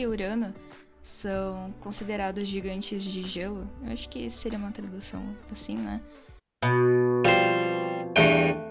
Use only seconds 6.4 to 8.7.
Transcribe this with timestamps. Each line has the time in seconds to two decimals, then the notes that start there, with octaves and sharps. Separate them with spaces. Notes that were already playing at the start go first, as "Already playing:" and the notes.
6.62 B2
7.25 F3 G3 C4 C5
8.16 E2 G2 A3 F#5 G5